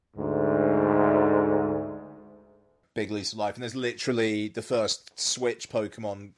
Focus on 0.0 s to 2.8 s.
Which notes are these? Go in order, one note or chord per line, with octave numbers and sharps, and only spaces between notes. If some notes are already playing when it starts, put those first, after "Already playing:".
D2 G#2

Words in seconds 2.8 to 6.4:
big lease of life, and there's literally the first Switch Pokemon,